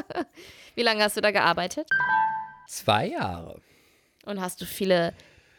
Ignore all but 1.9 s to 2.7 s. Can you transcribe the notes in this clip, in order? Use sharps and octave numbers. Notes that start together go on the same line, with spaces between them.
G6
B5
A5